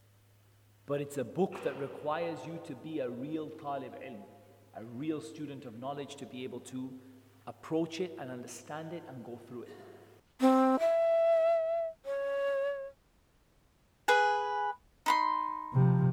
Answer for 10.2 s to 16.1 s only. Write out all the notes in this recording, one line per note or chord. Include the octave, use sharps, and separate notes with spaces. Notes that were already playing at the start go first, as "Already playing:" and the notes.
C4
E5
C#5
G#4 B4 G#5
D#4 B5 C6
C3 F3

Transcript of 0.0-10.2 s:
But it's a book that requires you to be a real talib ilm, a real student of knowledge to be able to approach it and understand it and go through it.